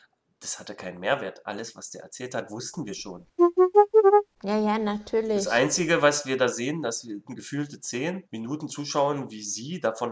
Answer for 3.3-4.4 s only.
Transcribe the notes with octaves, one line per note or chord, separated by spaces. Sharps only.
F4
F#4
G#4
A4
G4
G#4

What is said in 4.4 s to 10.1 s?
Ja, ja, natürlich. Das Einzige, was wir da sehen, dass wir gefühlte zehn Minuten zuschauen, wie sie davon